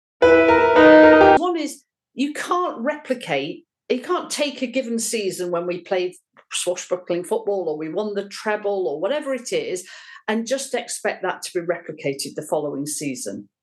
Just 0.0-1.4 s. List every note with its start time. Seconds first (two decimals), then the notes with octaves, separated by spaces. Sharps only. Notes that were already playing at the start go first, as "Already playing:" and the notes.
0.22 E4 B4
0.48 A#4
0.75 D#4 B4
1.03 A#4
1.21 G4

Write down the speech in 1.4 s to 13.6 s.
One is you can't replicate, you can't take a given season when we played swashbuckling football or we won the treble or whatever it is, and just expect that to be replicated the following season.